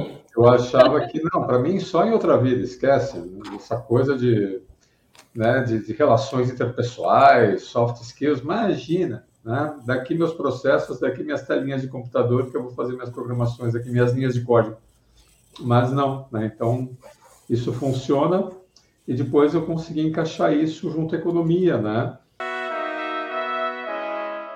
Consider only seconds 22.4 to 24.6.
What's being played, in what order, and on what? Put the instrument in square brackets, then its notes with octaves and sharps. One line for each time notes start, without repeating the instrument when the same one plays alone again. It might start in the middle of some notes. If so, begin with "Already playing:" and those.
Already playing: [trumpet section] B3 F#4 E5
A#3 D#4 F#4
E5
B3 F#4 E5
G#3 C#4 E4 D#5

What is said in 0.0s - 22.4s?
Eu achava que, não, para mim só em outra vida, esquece, essa coisa de, né, de, de relações interpessoais, soft skills, imagina, né? Daqui meus processos, daqui minhas telinhas de computador que eu vou fazer minhas programações, aqui minhas linhas de código. Mas não, né? Então, isso funciona e depois eu consegui encaixar isso junto à economia, né?